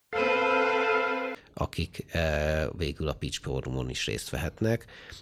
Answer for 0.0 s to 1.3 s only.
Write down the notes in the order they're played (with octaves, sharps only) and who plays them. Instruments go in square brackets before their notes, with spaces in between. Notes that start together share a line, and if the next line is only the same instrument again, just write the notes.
[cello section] C4 B4 C5 [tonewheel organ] A4 F5